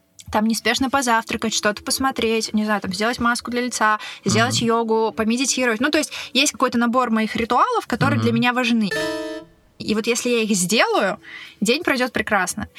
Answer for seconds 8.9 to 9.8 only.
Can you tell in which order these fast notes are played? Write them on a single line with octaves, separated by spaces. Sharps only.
A4 D#4 E4